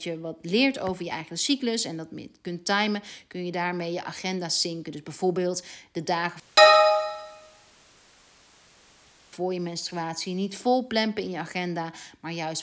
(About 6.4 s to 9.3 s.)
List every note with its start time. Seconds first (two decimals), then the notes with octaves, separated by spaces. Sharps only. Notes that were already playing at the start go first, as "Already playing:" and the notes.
6.57 D#5 G#5 D#6 E6 A#6